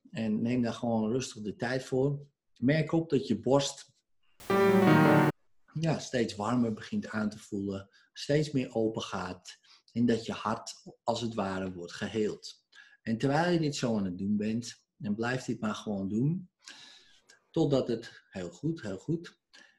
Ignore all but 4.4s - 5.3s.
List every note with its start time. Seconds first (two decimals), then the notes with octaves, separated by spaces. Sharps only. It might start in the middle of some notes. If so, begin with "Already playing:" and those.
4.50 A2 G3 G4
4.69 F#3
4.82 F#4
4.87 A#2 D#3 D#4
5.05 D3 F#3 D4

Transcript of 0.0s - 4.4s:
en neem daar gewoon rustig de tijd voor, merk op dat je borst